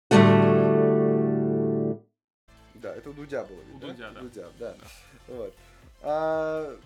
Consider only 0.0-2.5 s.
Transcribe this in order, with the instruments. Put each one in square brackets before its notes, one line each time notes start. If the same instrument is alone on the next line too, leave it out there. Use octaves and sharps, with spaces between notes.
[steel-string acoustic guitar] A2 D3 E3 G3 A3 F#4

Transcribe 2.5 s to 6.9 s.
Да, это у Дудя было. У да? Дудя, да. Дудя, да. Вот. А,